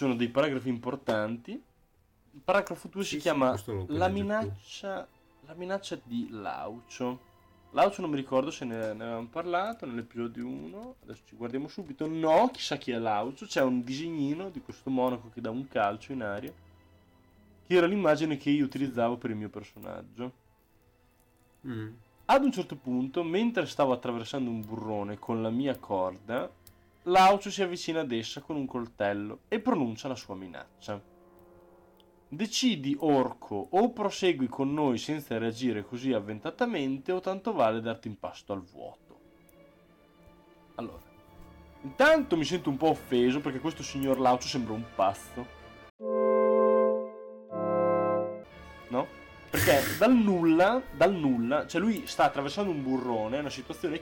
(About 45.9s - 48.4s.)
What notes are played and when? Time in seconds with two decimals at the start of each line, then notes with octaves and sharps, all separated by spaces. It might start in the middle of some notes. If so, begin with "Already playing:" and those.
46.01 A3 G4 C5
47.52 G#2 F3 C5 E5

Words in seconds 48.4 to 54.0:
no? Perché dal nulla, dal nulla, cioè lui sta attraversando un burrone, una situazione